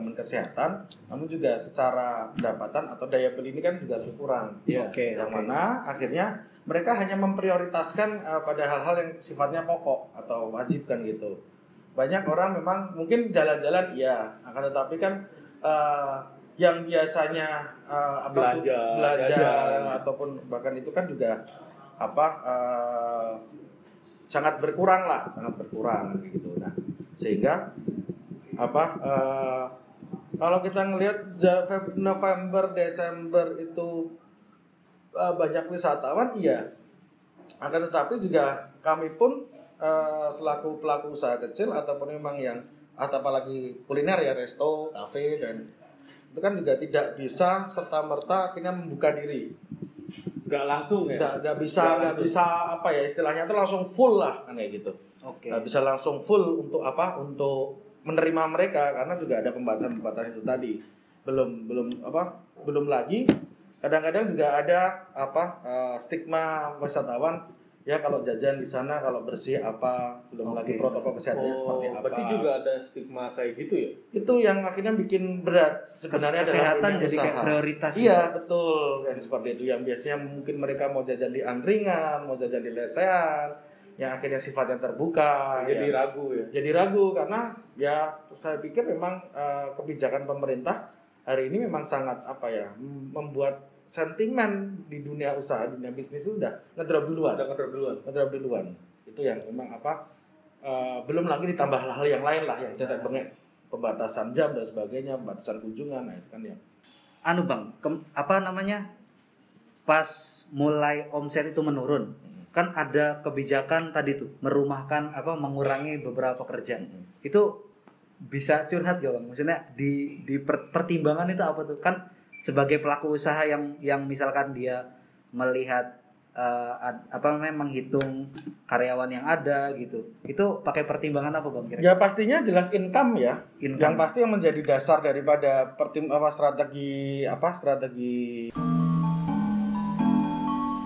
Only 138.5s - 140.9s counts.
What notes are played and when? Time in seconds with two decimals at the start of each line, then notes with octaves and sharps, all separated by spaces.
138.55 E3 B3 D4 D6
138.80 C#6
139.03 A5
139.28 E3 G#3 C#4 G#5
139.75 B5
139.99 G#3 B3 D4 A5
140.24 A5
140.47 C#6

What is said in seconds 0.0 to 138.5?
ngomongin kesehatan namun juga secara pendapatan atau daya beli ini kan juga berkurang. Iya. Oke, yang oke. mana akhirnya mereka hanya memprioritaskan uh, pada hal-hal yang sifatnya pokok atau wajib kan gitu. Banyak orang memang mungkin jalan-jalan iya, akan tetapi kan uh, yang biasanya uh, apa Belanja, belanja jajan. ataupun bahkan itu kan juga apa uh, sangat berkurang lah, sangat berkurang gitu. Nah, sehingga apa uh, kalau kita ngelihat November Desember itu uh, banyak wisatawan iya akan tetapi juga kami pun uh, selaku pelaku usaha kecil ataupun memang yang atau apalagi kuliner ya resto kafe dan itu kan juga tidak bisa serta merta akhirnya membuka diri nggak langsung ya? Nggak nggak bisa Nggak bisa apa ya istilahnya itu langsung full lah kan kayak gitu. Oke. nggak bisa langsung full untuk apa untuk menerima mereka karena juga ada pembatasan-pembatasan itu tadi. Belum belum apa belum lagi. Kadang-kadang juga ada apa eh, stigma wisatawan ya kalau jajan di sana kalau bersih apa belum lagi Oke. protokol kesehatannya seperti Oh, apa berarti juga ada stigma kayak gitu ya itu yang akhirnya bikin berat sebenarnya Kesehatan jadi kayak usaha. prioritas iya ya? betul kan seperti itu yang biasanya mungkin mereka mau jajan di angkringan mau jajan di lesehan yang akhirnya sifatnya terbuka jadi ya. ragu ya jadi ragu karena ya saya pikir memang eh, kebijakan pemerintah hari ini memang sangat apa ya mem- membuat sentimen di dunia usaha dunia bisnis itu udah ngedrop duluan ada ngedrop duluan ngedrop duluan itu yang memang apa eh, belum lagi ditambah hal-hal yang lain lah yang tidak bengek pembatasan jam dan sebagainya pembatasan kunjungan nah itu kan ya Anu bang, kem- apa namanya? Pas mulai omset itu menurun, kan ada kebijakan tadi tuh merumahkan apa mengurangi beberapa kerja. Itu bisa curhat gak bang? Maksudnya di di per- pertimbangan itu apa tuh? Kan sebagai pelaku usaha yang yang misalkan dia melihat eh, ad- apa namanya menghitung karyawan yang ada gitu, itu pakai pertimbangan apa bang? Kira-kira? ya pastinya jelas income ya Income. yang pasti yang menjadi dasar daripada pertim apa strategi apa strategi